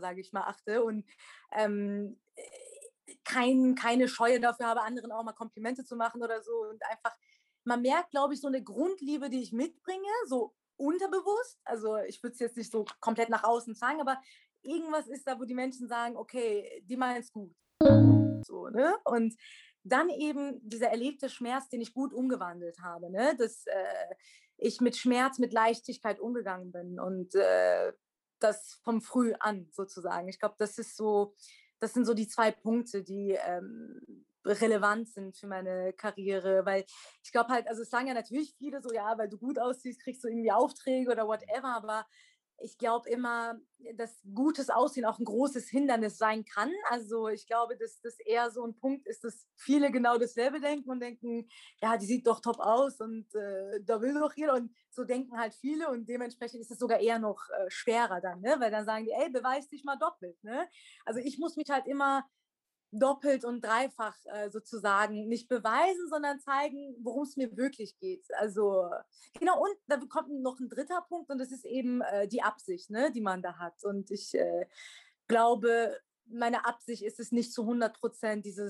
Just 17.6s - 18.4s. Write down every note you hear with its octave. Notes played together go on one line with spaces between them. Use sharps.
A2 C#4 D#4